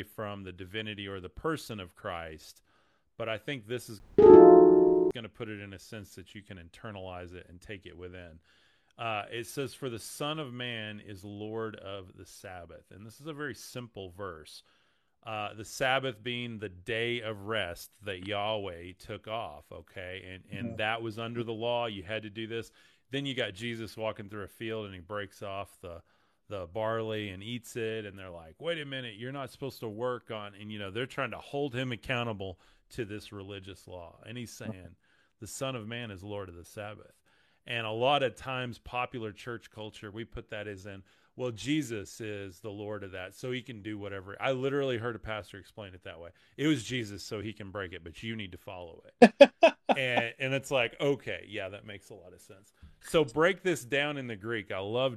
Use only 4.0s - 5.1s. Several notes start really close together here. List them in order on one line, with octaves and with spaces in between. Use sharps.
G#4 A4 F#4 D#4 F4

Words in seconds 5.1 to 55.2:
going to put it in a sense that you can internalize it and take it within. Uh, it says, For the Son of Man is Lord of the Sabbath. And this is a very simple verse. Uh, the Sabbath being the day of rest that Yahweh took off, okay? And, and mm-hmm. that was under the law. You had to do this. Then you got Jesus walking through a field and he breaks off the the barley and eats it and they're like wait a minute you're not supposed to work on and you know they're trying to hold him accountable to this religious law. And he's saying, the Son of Man is Lord of the Sabbath. And a lot of times, popular church culture, we put that as in, well, Jesus is the Lord of that, so he can do whatever. I literally heard a pastor explain it that way. It was Jesus, so he can break it, but you need to follow it. and, and it's like, okay, yeah, that makes a lot of sense. So break this down in the Greek. I love